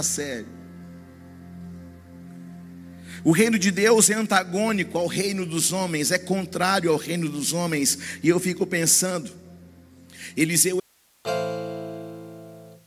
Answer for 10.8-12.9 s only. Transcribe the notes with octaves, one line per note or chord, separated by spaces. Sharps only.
A2 E3 C5 F5